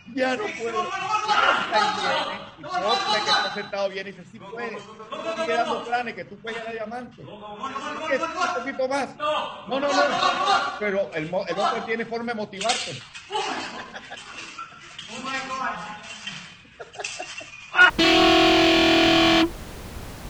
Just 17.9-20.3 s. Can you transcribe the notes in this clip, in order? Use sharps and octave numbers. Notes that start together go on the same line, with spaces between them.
E4 F#4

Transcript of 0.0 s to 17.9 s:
ya no puedo. Y otro que está sentado bien y dice, sí puede. Sigue dando planes que tú puedes ir a diamante. Un poquito más. No, no, no. Pero el, el otro tiene forma de motivarte. Oh my God.